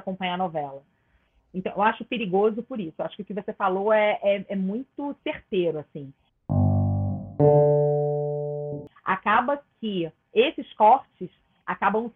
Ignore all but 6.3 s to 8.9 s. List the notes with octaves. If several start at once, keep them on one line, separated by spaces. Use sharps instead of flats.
G1
D3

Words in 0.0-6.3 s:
acompanhar a novela. Então, eu acho perigoso por isso. Eu acho que o que você falou é, é, é muito certeiro, assim.